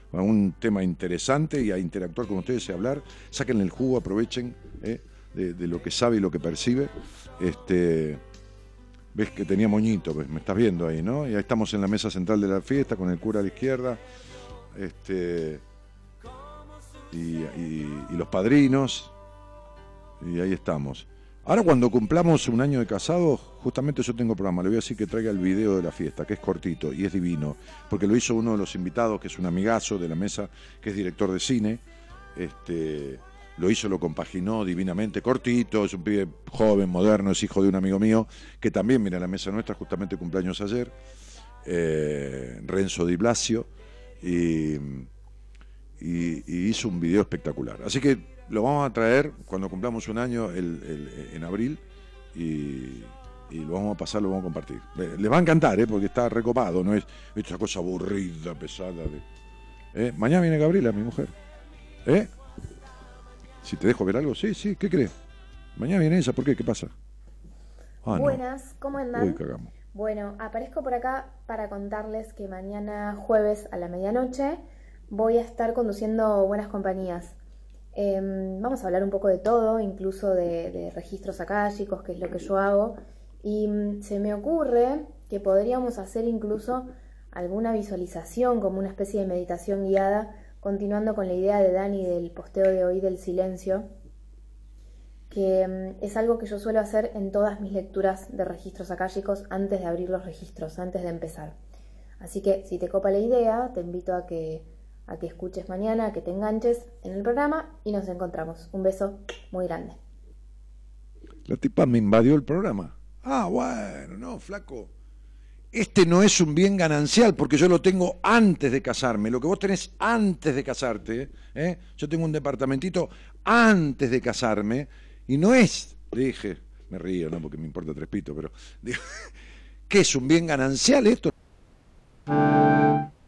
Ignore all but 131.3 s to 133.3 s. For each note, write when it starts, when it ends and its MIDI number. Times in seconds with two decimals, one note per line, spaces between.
132.29 133.03 36
132.29 133.03 50
132.29 133.03 57
132.29 133.03 79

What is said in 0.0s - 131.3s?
a un tema interesante y a interactuar con ustedes y a hablar. Saquen el jugo, aprovechen ¿eh? De, lo que sabe y lo que percibe. Este, ves que tenía moñito, ves, me estás viendo ahí, ¿no? Y ahí estamos en la mesa central de la fiesta con el cura a la izquierda. Este, y, y- y los padrinos. Y ahí estamos. Ahora cuando cumplamos un año de casados, justamente yo tengo programa, le voy a decir que traiga el video de la fiesta, que es cortito y es divino, porque lo hizo uno de los invitados, que es un amigazo de la mesa, que es director de cine. Este, lo hizo, lo compaginó divinamente, cortito, es un pibe joven, moderno, es hijo de un amigo mío, que también mira la mesa nuestra, justamente cumpleaños ayer, eh, Renzo Di Blasio, y, hizo un video espectacular. Así que lo vamos a traer cuando cumplamos un año el- en abril y, lo vamos a pasar, lo vamos a compartir. Les va a encantar, ¿eh? porque está recopado, no es esta cosa aburrida, pesada. de- ¿Eh? Mañana viene Gabriela, mi mujer. ¿Eh? Si te dejo ver algo, sí, sí, ¿qué crees? Mañana viene ella, ¿por qué? ¿Qué pasa? Ah, no. Buenas, ¿cómo andan? Uy, cagamos. Bueno, aparezco por acá para contarles que mañana jueves a la medianoche voy a estar conduciendo Buenas Compañías. Em, vamos a hablar un poco de todo, incluso de, de registros akáshicos, que es lo que yo hago. Y mm, se me ocurre que podríamos hacer incluso alguna visualización, como una especie de meditación guiada, continuando con la idea de Dani del posteo de hoy del silencio que mm, es algo que yo suelo hacer en todas mis lecturas de registros akáshicos antes de abrir los registros, antes de empezar. Así que si te copa la idea, te invito a que, a que escuches mañana, a que te enganches en el programa y nos encontramos. Un beso muy grande. La tipa me invadió el programa. Ah, bueno, no, flaco. Este no es un bien ganancial porque yo lo tengo antes de casarme. Lo que vos tenés antes de casarte, ¿eh? yo tengo un departamentito antes de casarme y no es, dije, me río, no porque me importa tres pitos, pero digo, ¿qué es un bien ganancial esto?